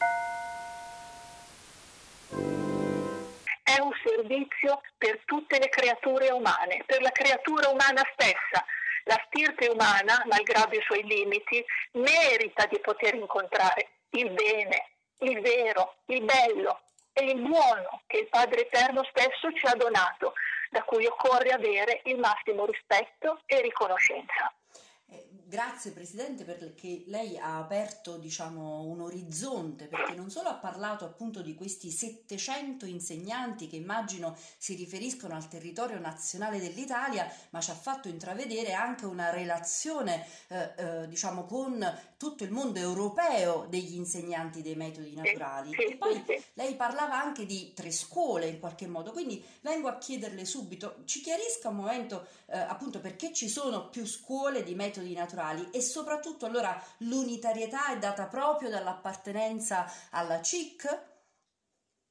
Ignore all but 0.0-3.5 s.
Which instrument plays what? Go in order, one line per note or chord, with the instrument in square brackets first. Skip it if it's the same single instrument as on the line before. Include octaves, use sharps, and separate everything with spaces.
[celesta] F5 A#5 F#6 C7
[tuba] G1 [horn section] G#2 E4 C5 [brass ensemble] G3 C4 B4